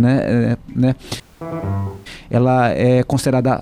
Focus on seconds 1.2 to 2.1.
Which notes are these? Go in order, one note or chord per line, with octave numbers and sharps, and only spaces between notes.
E3
E3
G2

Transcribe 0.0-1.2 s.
né? É, né?